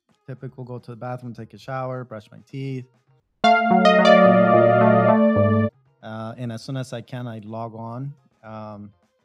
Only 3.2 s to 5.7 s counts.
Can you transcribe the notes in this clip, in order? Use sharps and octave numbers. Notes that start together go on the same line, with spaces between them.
A3 F5
F#3
D#5
F#3
D5
A#2
A#2
A3
A3
G#2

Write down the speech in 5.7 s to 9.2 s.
Uh, and as soon as I can, I log on um,